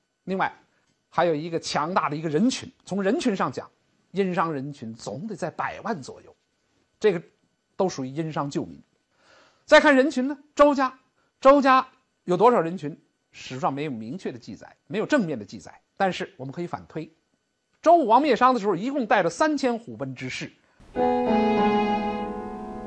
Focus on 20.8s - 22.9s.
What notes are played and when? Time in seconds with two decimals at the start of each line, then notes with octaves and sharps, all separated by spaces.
20.95 B3 G#4
21.26 A3 G#4
21.57 G#3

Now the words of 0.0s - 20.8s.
另外还有一个强大的一个人群，从人群上讲，殷商人群总得在百万左右，这个都属于殷商旧民。再看人群呢，周家。周家有多少人群？史上没有明确的记载，没有正面的记载。但是我们可以反推，周武王灭商的时候，一共带了三千虎贲之士，